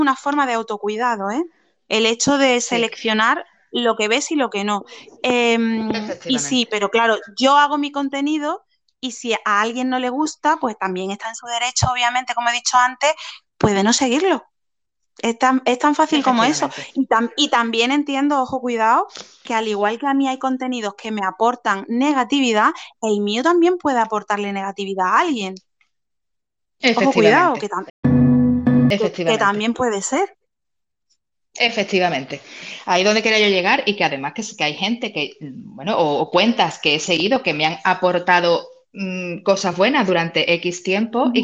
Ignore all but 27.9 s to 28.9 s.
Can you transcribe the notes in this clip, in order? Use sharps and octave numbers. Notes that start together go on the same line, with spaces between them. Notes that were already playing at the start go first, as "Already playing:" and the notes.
F2 C#3 B3
C#3 B3